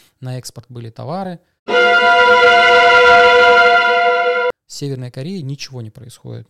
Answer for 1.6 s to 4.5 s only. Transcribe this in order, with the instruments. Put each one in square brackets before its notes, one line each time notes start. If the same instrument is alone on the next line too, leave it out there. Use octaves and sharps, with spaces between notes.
[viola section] B4 F5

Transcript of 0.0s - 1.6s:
на экспорт были товары.